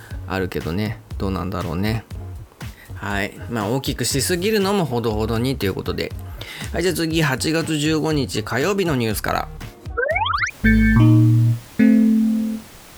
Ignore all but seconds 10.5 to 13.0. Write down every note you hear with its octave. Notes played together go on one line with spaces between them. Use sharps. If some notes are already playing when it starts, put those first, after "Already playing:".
G#1 A3 G6 A6 C#7
A#2 D#4
A3 C4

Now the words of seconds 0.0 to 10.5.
あるけどね。どうなんだろうね。はい。まあ大きくしすぎるのもほどほどにということで。はいじゃあ次8月15日火曜日のニュースから。